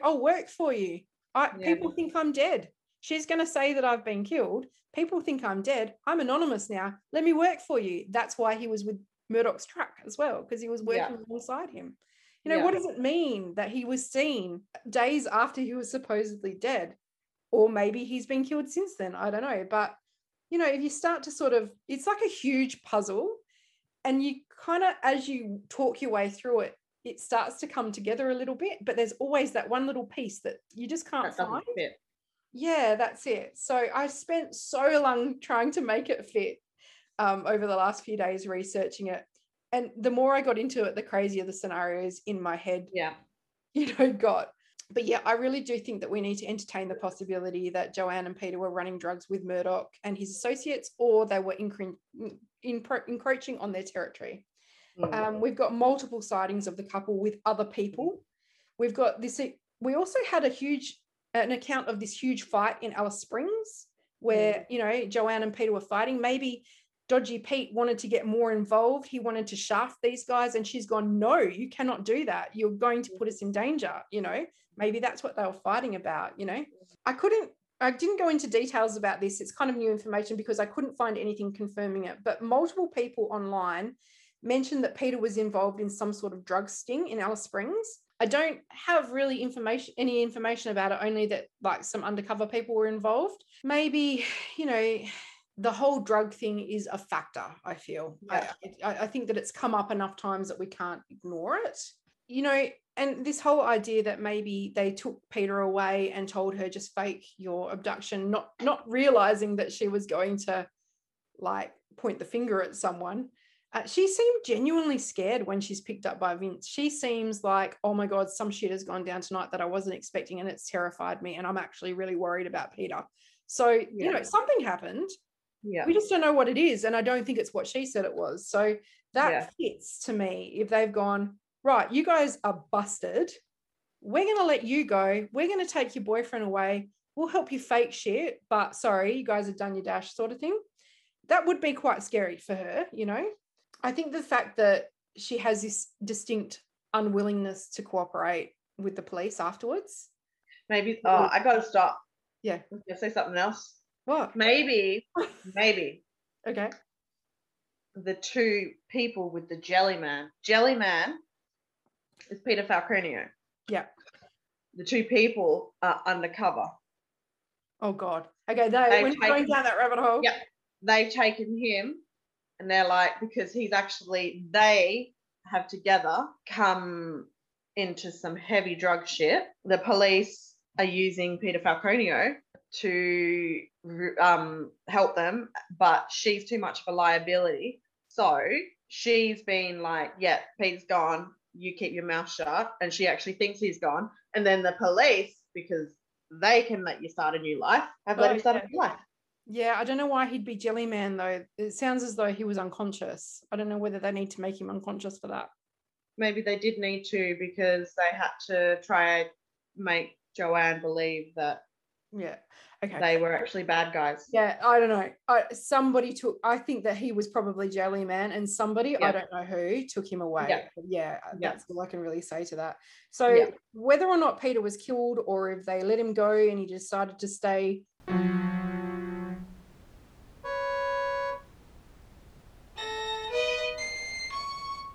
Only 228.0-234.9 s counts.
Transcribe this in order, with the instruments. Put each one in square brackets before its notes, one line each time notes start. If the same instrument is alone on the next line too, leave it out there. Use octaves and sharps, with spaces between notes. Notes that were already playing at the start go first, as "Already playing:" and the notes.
[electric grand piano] F3 F#3 F#4
[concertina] B4 C#5
[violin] A4 A#6
B4 D#5
C7
C#6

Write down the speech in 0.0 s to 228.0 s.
I'll work for you. I, yeah. People think I'm dead. She's going to say that I've been killed. People think I'm dead. I'm anonymous now. Let me work for you. That's why he was with Murdoch's truck as well, because he was working yeah. alongside him. You know, yeah. what does it mean that he was seen days after he was supposedly dead? or maybe he's been killed since then. I don't know. But, you know, if you start to sort of, it's like a huge puzzle. And you kind of, as you talk your way through it, it starts to come together a little bit. But there's always that one little piece that you just can't find. Fit. Yeah, that's it. So I spent so long trying to make it fit um, over the last few days researching it. And the more I got into it, the crazier the scenarios in my head, yeah, you know, got but yeah, I really do think that we need to entertain the possibility that Joanne and Peter were running drugs with Murdoch and his associates, or they were encro- encroaching on their territory. Mm. Um, we've got multiple sightings of the couple with other people. We've got this. We also had a huge an account of this huge fight in Alice Springs, where mm. you know Joanne and Peter were fighting. Maybe Dodgy Pete wanted to get more involved. He wanted to shaft these guys, and she's gone, No, you cannot do that. You're going to put us in danger. You know, maybe that's what they were fighting about. You know, I couldn't, I didn't go into details about this. It's kind of new information because I couldn't find anything confirming it. But multiple people online mentioned that Peter was involved in some sort of drug sting in Alice Springs. I don't have really information, any information about it, only that like some undercover people were involved. Maybe, you know, the whole drug thing is a factor i feel yeah. I, I think that it's come up enough times that we can't ignore it you know and this whole idea that maybe they took peter away and told her just fake your abduction not not realizing that she was going to like point the finger at someone uh, she seemed genuinely scared when she's picked up by Vince. She seems like, oh my God, some shit has gone down tonight that I wasn't expecting, and it's terrified me. And I'm actually really worried about Peter. So, yeah. you know, something happened yeah. We just don't know what it is and i don't think it's what she said it was. So that yeah. fits to me if they've gone right you guys are busted. We're going to let you go. We're going to take your boyfriend away. We'll help you fake shit but sorry you guys have done your dash sort of thing. That would be quite scary for her you know? I think the fact that she has this distinct unwillingness to cooperate with the police afterwards maybe oh i gotta stop. Yeah. Say something else what? Maybe, maybe. okay. The two people with the jelly man. Jelly man is Peter Falconio. Yeah. The two people are undercover. Oh God. Okay, they, They've when taken, going down that rabbit hole. Yeah. They've taken him and they're like, because he's actually they have together come into some heavy drug shit. The police are using Peter Falconio to um, help them, but she's too much of a liability. So she's been like, yeah, Pete's gone. You keep your mouth shut. And she actually thinks he's gone. And then the police, because they can let you start a new life, have let him start yeah. a new life. Yeah, I don't know why he'd be Jelly Man though. It sounds as though he was unconscious. I don't know whether they need to make him unconscious for that. Maybe they did need to because they had to try and make Joanne believe that Yeah. Okay. They were actually bad guys. Yeah, I don't know. I, somebody took. I think that he was probably Jelly Man, and somebody Yeah. I don't know who took him away. Yeah. yeah, Yeah. that's all I can really say to that. So whether or not Peter was killed, or if they let him go and he decided to stay